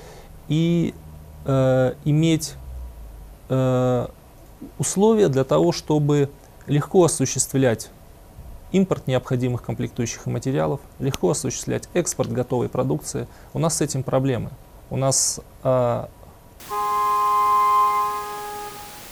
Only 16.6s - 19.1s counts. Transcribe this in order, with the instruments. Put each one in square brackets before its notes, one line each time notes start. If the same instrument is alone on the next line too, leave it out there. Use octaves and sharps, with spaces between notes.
[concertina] G#4 [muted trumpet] C6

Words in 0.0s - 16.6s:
и э, иметь э, условия для того, чтобы легко осуществлять импорт необходимых комплектующих и материалов, легко осуществлять экспорт готовой продукции. У нас с этим проблемы. У нас э,